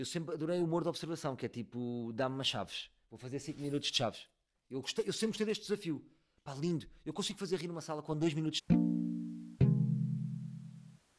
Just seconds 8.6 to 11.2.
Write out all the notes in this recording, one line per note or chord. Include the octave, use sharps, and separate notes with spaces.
F3 A#3 D4
C3 D#3 E3 G#3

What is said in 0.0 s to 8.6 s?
sempre adorei o humor de observação, que é tipo, dá-me umas chaves. Vou fazer 5 minutos de chaves. Eu, gostei, eu sempre gostei deste desafio. Pá, lindo. Eu consigo fazer rir numa sala com 2 minutos